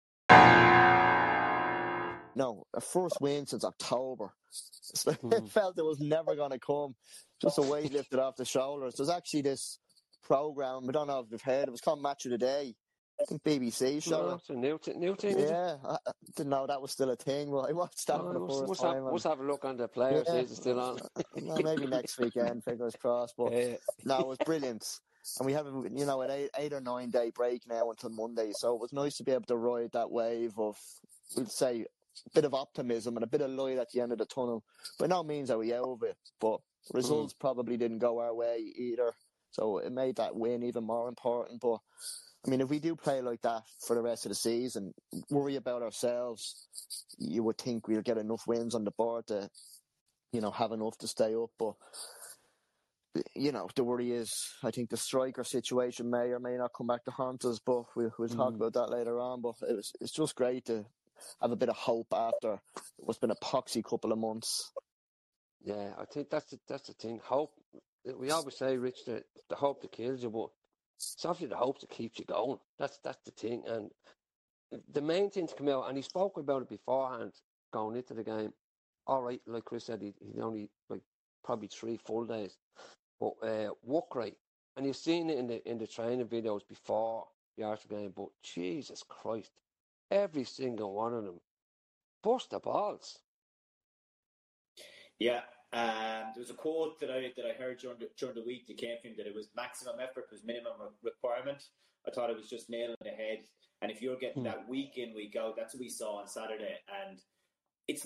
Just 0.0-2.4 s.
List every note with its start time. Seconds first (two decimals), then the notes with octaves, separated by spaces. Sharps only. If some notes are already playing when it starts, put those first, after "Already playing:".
0.30 B1 F2 A#2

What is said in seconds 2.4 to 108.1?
know, a first win since October. So it mm-hmm. felt it was never going to come. Just a weight lifted off the shoulders. There's actually this program. I don't know if you've heard. It was called Match of the Day. I think BBC show. No, it's a new, t- new thing. Yeah, I, I didn't know that was still a thing. Well, I watched that oh, for the first must time. Have, have a look on the players. Yeah. Is still on? well, maybe next weekend. Fingers crossed. But yeah. no, it was brilliant. And we have, you know, an eight, eight or nine day break now until Monday. So it was nice to be able to ride that wave of, we'd say, a bit of optimism and a bit of light at the end of the tunnel. By no means are we out of it, but results mm. probably didn't go our way either. So it made that win even more important. But I mean, if we do play like that for the rest of the season, worry about ourselves, you would think we'll get enough wins on the board to, you know, have enough to stay up. But you know, the worry is, I think the striker situation may or may not come back to haunt us, but we, we'll talk mm. about that later on. But it was, it's just great to have a bit of hope after what's been a poxy couple of months. Yeah, I think that's the, that's the thing. Hope. We always say, Rich, that the hope that kills you, but it's obviously the hope that keeps you going. That's that's the thing. And the main thing to come out, and he spoke about it beforehand, going into the game. All right, like Chris said, he, he only like probably three full days, but uh, work rate. And you've seen it in the in the training videos before the Arsenal game, but Jesus Christ, every single one of them burst the balls. Yeah, um, there was a quote that I that I heard during the, during the week that came from that it was maximum effort was minimum requirement. I thought it was just nailing the head. And if you're getting hmm. that week in week out, that's what we saw on Saturday, and it's